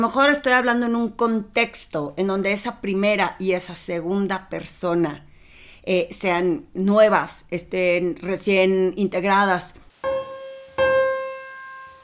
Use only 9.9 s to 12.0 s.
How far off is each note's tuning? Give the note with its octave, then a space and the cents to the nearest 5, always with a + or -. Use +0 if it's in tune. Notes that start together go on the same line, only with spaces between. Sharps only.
C5 +40
C5 +20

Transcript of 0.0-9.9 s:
mejor estoy hablando en un contexto en donde esa primera y esa segunda persona sean nuevas, estén recién integradas